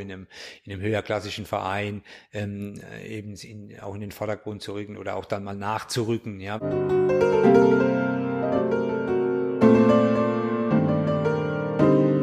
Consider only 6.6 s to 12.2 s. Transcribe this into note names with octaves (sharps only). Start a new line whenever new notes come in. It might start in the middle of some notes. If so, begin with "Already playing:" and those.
Already playing: G2 D3 G3 C4 D#5
F#4
F#4
C5
A#4
A4
C3 G3 A#3 G4
A#4
A4
A#4
C5
D#5
C3 F#3 A3 C4 D5
A#4
A4
F#4
A#2 A3 C4 A4
C5
D5
D5
G2 D#3 A3 C4 C5
D5
D5
A#4
D3 G3 C4 D#4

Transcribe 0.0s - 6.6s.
in einem in einem höherklassischen Verein ähm, eben in, auch in den Vordergrund zu rücken oder auch dann mal nachzurücken, ja,